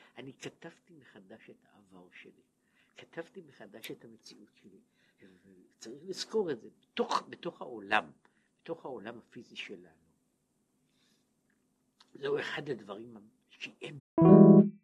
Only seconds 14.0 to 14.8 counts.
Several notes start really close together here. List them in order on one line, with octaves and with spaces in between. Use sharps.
E4 E3 F#4 G3 G#3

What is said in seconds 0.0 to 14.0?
אני כתבתי מחדש את העבר שלי. כתבתי מחדש את המציאות שלי. וצריך לזכור את זה, בתוך, בתוך העולם, בתוך העולם הפיזי שלנו. זהו אחד הדברים שהם